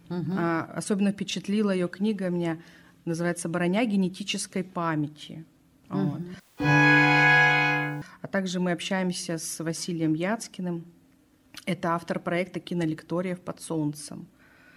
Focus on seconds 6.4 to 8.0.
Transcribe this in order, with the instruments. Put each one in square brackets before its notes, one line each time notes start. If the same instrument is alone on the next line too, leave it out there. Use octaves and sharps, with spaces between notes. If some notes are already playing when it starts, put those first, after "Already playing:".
[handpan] D3 D4 [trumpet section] F4 G#4 F#5 [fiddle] B4 G#5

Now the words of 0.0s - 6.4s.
А, Особенно впечатлила ее книга меня, называется «Броня генетической памяти». Вот.